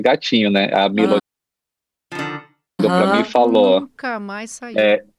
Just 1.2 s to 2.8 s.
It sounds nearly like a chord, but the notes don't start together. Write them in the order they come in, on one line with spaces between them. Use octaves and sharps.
F3 D#3 D3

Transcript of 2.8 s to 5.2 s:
olhou para mim e falou. Nunca mais saiu é,